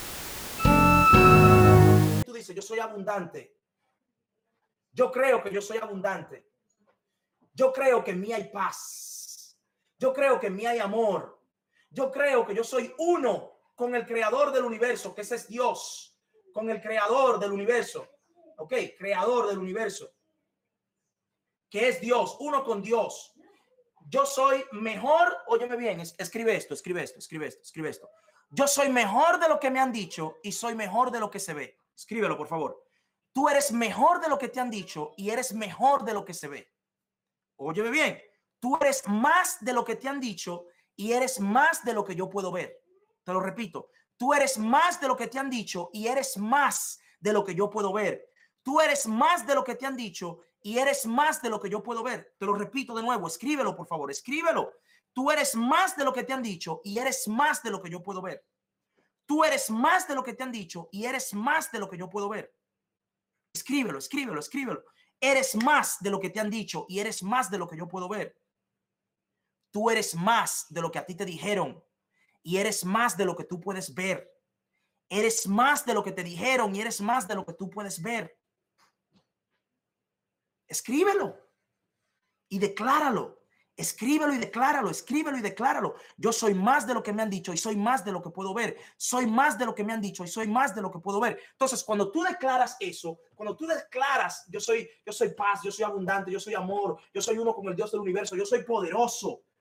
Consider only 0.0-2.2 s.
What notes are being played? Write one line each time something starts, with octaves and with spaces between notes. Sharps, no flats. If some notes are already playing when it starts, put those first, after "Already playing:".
F1 D4 E6
D#1 F2 G#2 D#3 F#4